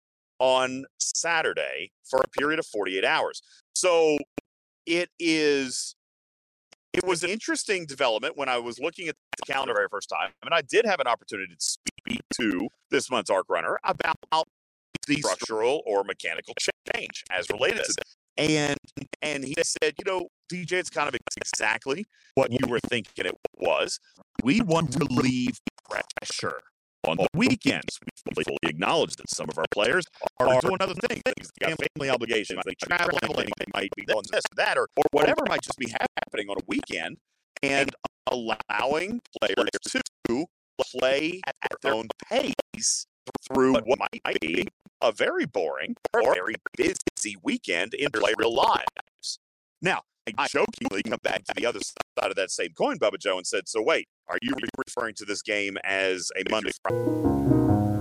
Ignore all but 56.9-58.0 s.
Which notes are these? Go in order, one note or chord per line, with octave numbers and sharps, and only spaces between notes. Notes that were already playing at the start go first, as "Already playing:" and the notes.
Already playing: A#2 B4
A#3 D#4
C#2
B2 A#3 D#4
G#2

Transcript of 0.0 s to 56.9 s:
on Saturday for a period of 48 hours. So it is it was an interesting development when I was looking at the calendar very first time. I mean, I did have an opportunity to speak to this month's Arc Runner about the structural or mechanical change as related to this. And and he said, you know, DJ, it's kind of exactly what you were thinking it was. We want to relieve pressure on the weekends. We fully acknowledge that some of our players are doing other things. They got family obligations, they traveling, they might be doing this, that, or, or whatever might just be happening on a weekend, and allowing players to play at their own pace through what might be a very boring or very busy weekend in their real lives. Now, I jokingly come back to the other side of that same coin, Bubba Joe, and said, So wait, are you referring to this game as a Monday